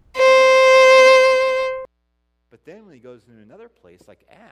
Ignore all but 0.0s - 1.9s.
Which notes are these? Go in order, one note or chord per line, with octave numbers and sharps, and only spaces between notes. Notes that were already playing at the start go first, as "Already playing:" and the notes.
C5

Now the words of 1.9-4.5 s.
But then when he goes into another place like,